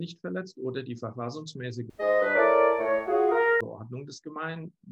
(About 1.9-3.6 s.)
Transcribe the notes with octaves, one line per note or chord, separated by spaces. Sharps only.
G#2 G#3 G#4 D#5
G2 B4
E4 A4 A#4 C#5 D5
A2 A3 C#5
F4 F#4 G#4
A#4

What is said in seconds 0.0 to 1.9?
nicht verletzt oder die verfassungsmäßige